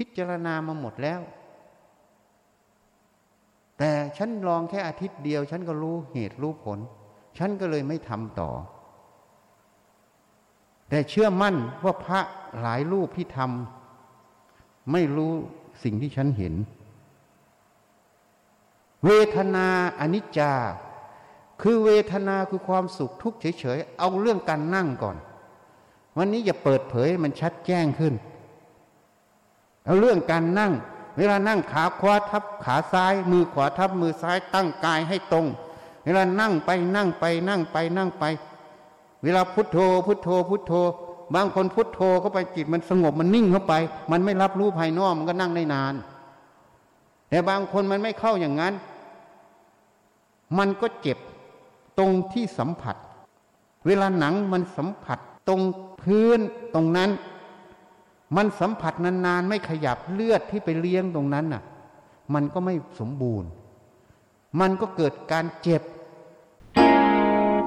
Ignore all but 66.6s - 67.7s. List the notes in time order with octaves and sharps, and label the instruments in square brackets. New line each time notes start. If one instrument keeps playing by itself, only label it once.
[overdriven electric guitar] G#3 [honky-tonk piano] A#3 E4 F4 [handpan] C#4 [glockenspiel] G#5 A#5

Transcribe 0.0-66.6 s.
พิจารณามาหมดแล้วแต่ฉันลองแค่อาทิตย์เดียว ฉันก็รู้เหตุรู้ผลฉันก็เลยไม่ทำต่อแต่เชื่อมั่นว่าพระหลายรูปที่ทำไม่รู้สิ่งที่ฉันเห็นเวทนาอนิจจาคือเวทนาคือความสุขทุกข์เฉยๆ เอาเรื่องการนั่งก่อนวันนี้อย่าเปิดเผยมันชัดแจ้งขึ้นเอาเรื่องการนั่งเวลานั่งขาขวาทับขาซ้าย มือขวาทับมือซ้ายตั้งกายให้ตรงเวลานั่งไปนั่งไปนั่งไปนั่งไปเวลาพุทโธ พุทโธ พุทโธบางคนพุทโธเข้าไปจิตมันสงบมันนิ่งเข้าไปมันไม่รับรู้ภายนอกมันก็นั่งได้นานแต่บางคนมันไม่เข้าอย่างนั้นมันก็เจ็บตรงที่สัมผัสเวลาหนังมันสัมผัสตรงพื้นตรงนั้นมันสัมผัสนานๆ ไม่ขยับเลือดที่ไปเลี้ยงตรงนั้นน่ะมันก็ไม่สมบูรณ์มันก็เกิดการเจ็บ